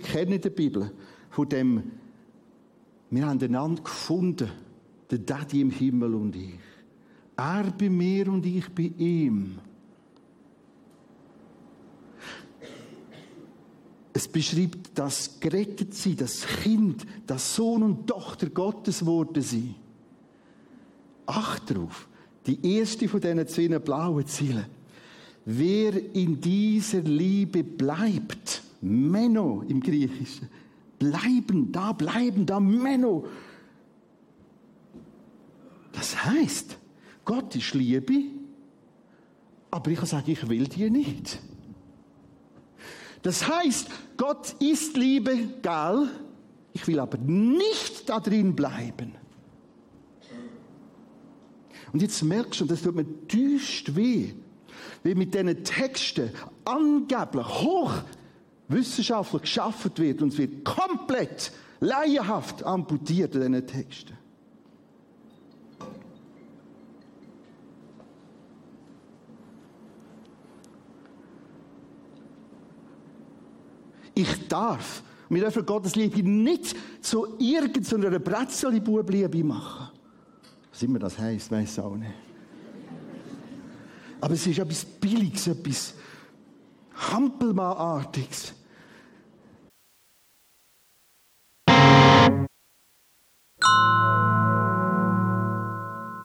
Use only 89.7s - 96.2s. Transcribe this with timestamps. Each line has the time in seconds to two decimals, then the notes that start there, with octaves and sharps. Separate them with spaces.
91.69 G2 C#3 A#3 C4
93.62 A2 E3 F#3 C6 E6 F#6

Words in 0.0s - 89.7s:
kenne in der Bibel. Von dem, wir haben einander gefunden. Der Daddy im Himmel und ich. Er bei mir und ich bei ihm. Es beschreibt das gerettet sein, das Kind, das Sohn und Tochter Gottes wurde sie. Acht darauf. Die erste von diesen zwei blauen Zielen. Wer in dieser Liebe bleibt, Meno im Griechischen, bleiben, da bleiben, da Meno. Das heißt, Gott ist Liebe, aber ich kann sagen, ich will dir nicht. Das heißt, Gott ist Liebe, gell? Ich will aber nicht da drin bleiben. Und jetzt merkst du, das tut mir düst weh, wie mit diesen Texten angeblich hoch wissenschaftlich geschaffen wird und es wird komplett laienhaft amputiert in diesen Texten. Ich darf. Wir dürfen Gottes Liebe nicht zu irgendeiner Bretzeli-Bubliebe machen. Was immer das heisst, weiss auch nicht. Aber es ist etwas Billiges, etwas Hampelmann-artiges.